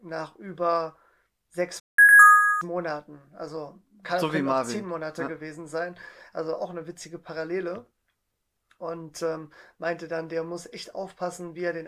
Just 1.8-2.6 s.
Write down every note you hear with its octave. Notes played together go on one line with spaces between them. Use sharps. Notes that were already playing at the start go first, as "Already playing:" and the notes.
G#6
G#6
D#6